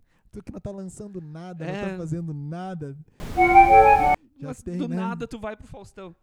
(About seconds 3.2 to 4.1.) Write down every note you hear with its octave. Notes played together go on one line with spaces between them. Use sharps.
F4 F#5
G5
A4 C#5 G5
G#5
D4 F#5